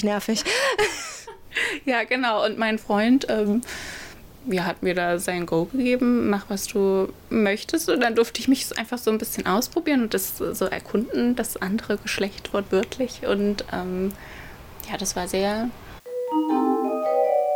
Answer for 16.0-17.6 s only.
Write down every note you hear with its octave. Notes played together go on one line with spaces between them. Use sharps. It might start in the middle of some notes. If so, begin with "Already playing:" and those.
B4
D#4 A#5
C4 E4 G4 A4 G5 G#5
D#5 D#6
B4 C#5 D#5 G5
D5 F#5